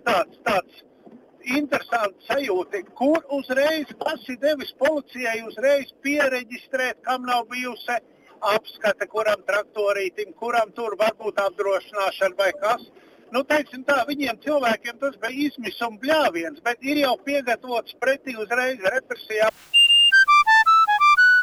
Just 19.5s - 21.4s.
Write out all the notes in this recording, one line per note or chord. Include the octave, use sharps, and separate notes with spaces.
F7
F7
G6
D6
A5
E6
G#5
D6
F#6